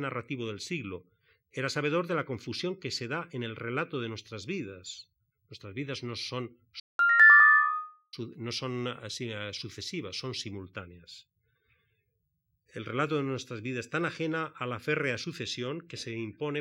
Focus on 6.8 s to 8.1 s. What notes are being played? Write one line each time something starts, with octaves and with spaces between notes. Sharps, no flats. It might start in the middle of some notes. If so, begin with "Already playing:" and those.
F6
A#6
A6
D6
D#6